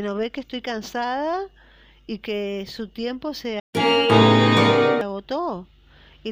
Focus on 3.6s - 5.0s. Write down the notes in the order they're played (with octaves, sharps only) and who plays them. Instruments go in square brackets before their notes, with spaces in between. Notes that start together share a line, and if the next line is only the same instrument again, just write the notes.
[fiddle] A#3 F6 [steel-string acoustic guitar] C#4 A#4
[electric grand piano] A2 [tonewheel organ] C#3 B3 G4 [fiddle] D#4 G#4 [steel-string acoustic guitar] G#5
[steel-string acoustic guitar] A#4 D5 F#5